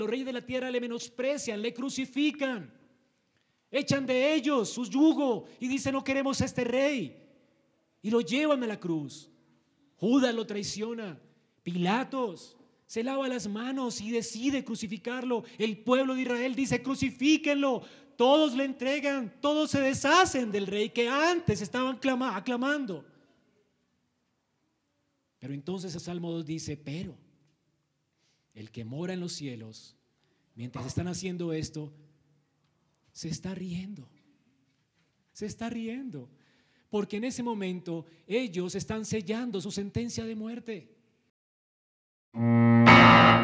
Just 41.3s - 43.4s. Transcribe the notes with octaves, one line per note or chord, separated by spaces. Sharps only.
A#2
A1 F2 C#7